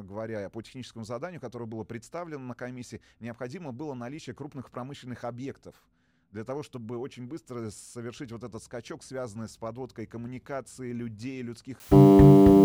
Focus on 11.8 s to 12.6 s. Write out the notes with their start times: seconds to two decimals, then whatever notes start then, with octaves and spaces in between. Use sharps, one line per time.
11.91 G2 C#3
12.19 D3
12.46 E3